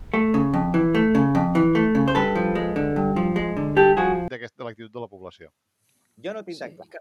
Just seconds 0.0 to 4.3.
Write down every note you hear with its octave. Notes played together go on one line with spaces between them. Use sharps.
A3
C#3
F2
E3
A3
C#3
F2
E3
A3
C#3
C5
G2 A4 B4
F3
G#3
D3
G2
F3
G#3
D3
G2 G4 A4
F3 F#4 G#4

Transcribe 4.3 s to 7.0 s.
de l'actitud de la població. Jo no tinc Sí, clar.